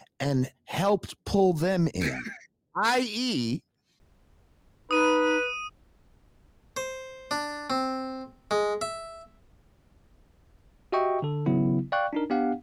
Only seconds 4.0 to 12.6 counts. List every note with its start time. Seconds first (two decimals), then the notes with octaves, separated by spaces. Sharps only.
4.91 D#4 B4 D#6 D#7
6.77 C5
7.31 D4
7.70 C4
8.51 G#3
8.81 E5
10.92 F#4 G4 D#5 E5 G5 C#6
11.22 D3 A4
11.46 G#1 C#3 F#3 B3 E4
11.92 D5 F5 G5 C#6 F#6
12.13 D4 D#4 A#4
12.30 B3 D4 G4 F5 F#5